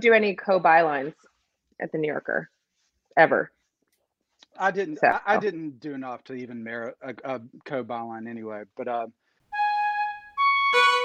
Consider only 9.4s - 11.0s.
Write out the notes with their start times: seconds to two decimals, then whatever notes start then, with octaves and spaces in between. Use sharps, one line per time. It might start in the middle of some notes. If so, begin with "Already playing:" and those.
9.52 G#5
10.37 C#6
10.73 B4